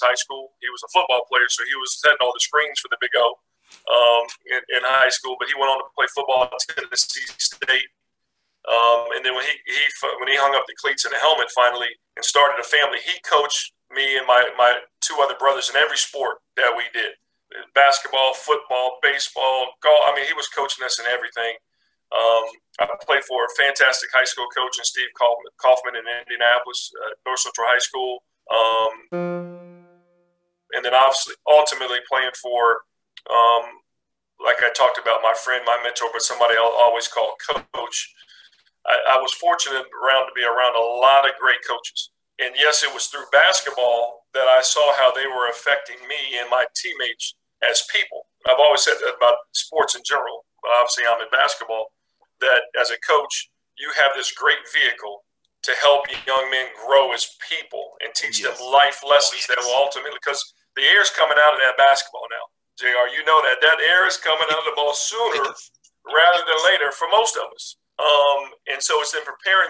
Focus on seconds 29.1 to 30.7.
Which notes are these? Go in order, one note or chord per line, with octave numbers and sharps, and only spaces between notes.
F3